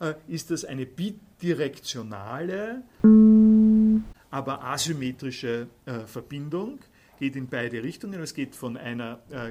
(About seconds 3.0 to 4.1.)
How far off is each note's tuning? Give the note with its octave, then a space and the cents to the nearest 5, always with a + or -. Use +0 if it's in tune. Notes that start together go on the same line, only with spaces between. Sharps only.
A3 -20